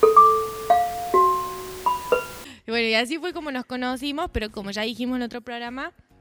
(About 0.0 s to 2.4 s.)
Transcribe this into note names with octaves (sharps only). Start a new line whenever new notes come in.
A4
D6
F5
F#4
B5
B4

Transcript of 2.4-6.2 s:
y bueno, y así fue como nos conocimos, pero como ya dijimos en otro programa,